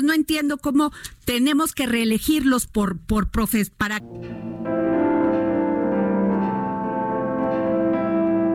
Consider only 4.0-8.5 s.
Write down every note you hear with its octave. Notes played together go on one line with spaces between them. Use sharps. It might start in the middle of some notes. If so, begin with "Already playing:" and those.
Already playing: A#2
F3
A2
A2
F3 C4 E4
F3 G4
D4 F4
A2
G3 C4 E4
A2
A#3 D4
A2
G3 A#3
C4
G3 A#3
G3 A#3
A2
A#3
F3 A3 C4
C3
C3
F3 A3 C4
F3
A3 C4
C3
G3 C4 E4
A2
C4 E4
A2
G3 C4 E4
G3
A2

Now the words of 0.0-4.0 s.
no entiendo cómo tenemos que reelegirlos por, por profes, para